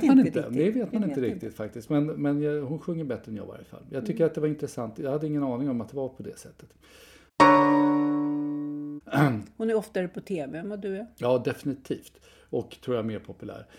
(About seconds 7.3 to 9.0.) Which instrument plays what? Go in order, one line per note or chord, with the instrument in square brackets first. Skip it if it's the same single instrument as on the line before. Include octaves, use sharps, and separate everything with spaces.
[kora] D3 B4 [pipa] C#5 A#5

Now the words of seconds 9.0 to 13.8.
Hon är oftare på tv än vad du är. Ja, definitivt. Och tror jag mer populär.